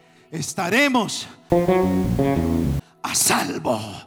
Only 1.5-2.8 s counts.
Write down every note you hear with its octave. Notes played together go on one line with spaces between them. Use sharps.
F3
F#3
F#2
A#1
C#3
E2
C#2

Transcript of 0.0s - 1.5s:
Estaremos